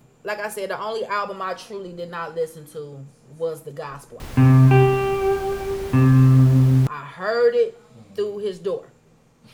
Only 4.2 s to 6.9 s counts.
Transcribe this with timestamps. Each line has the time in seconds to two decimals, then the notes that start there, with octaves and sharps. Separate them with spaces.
4.37 C3
4.71 G4
5.93 C3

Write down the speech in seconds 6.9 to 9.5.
I heard it through his door,